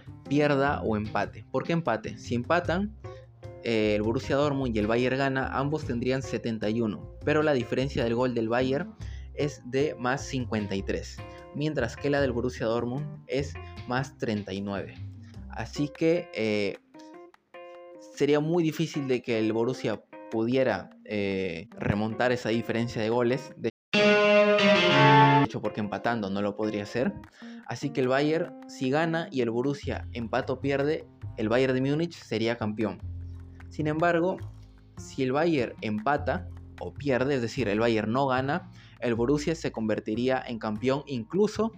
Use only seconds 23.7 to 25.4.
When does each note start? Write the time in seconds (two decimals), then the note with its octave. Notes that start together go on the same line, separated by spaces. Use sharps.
23.94 G#3 D#5
24.27 D#5
24.60 G3
24.76 F3
24.91 C#3 A4